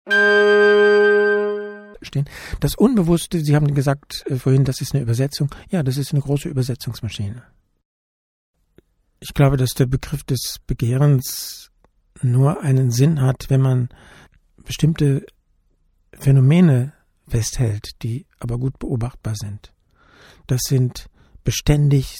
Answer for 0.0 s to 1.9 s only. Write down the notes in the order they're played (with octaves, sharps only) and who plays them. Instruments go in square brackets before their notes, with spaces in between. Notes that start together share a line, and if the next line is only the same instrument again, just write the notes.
[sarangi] G#3 [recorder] G6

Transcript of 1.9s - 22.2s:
stehen. Das Unbewusste, Sie haben gesagt äh, vorhin, das ist eine Übersetzung. Ja, das ist eine große Übersetzungsmaschine. Ich glaube, dass der Begriff des Begehrens nur einen Sinn hat, wenn man bestimmte Phänomene festhält, die aber gut beobachtbar sind. Das sind beständig